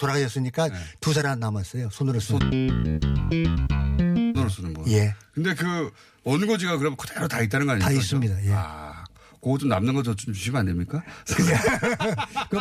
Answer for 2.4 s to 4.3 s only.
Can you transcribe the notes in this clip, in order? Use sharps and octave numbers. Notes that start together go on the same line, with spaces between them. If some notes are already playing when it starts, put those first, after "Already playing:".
C2
C3
A#1
D#2
C#2
F1
E3
E2
C2
C#2
F3
A#3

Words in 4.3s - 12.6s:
손으로 쓰는 분. 예. 근데 그 원고지가 그럼 그대로 다 있다는 거 아닙니까? 다 있습니다. 예. 아, 그거 좀 남는 거좀 주시면 안 됩니까? 그